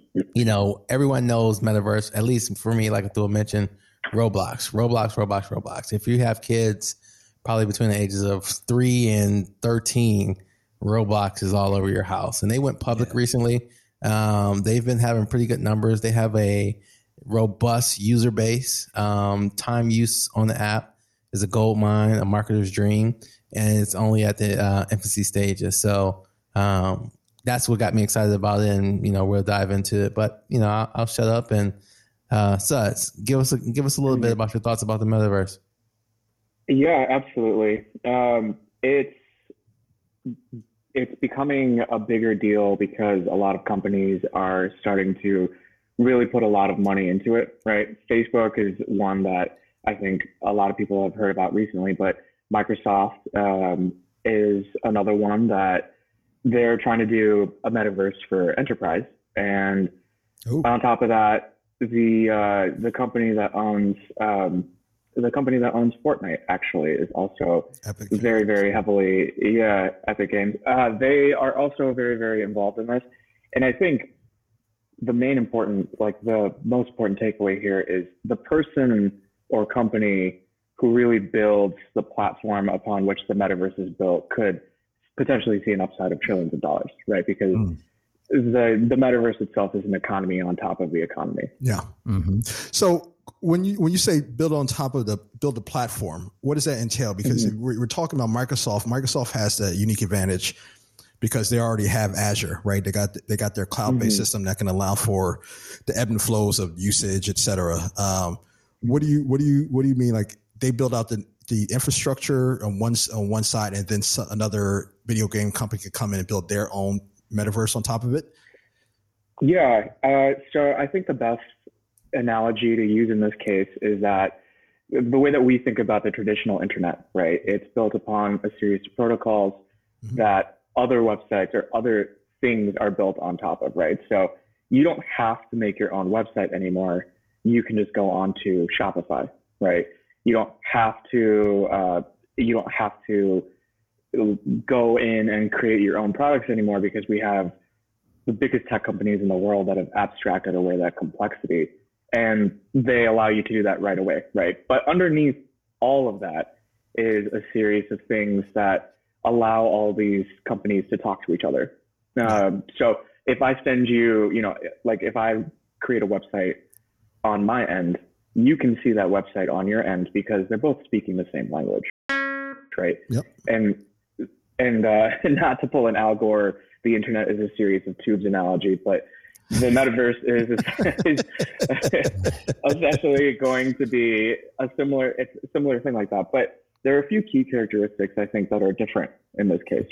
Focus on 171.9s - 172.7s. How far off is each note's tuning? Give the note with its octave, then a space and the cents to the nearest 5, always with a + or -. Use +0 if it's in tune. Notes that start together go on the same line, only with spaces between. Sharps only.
C#4 -25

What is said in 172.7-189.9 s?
right? Yep. And and uh, not to pull an Al Gore, the internet is a series of tubes analogy, but the metaverse is, is essentially going to be a similar, it's a similar thing like that. But there are a few key characteristics I think that are different in this case,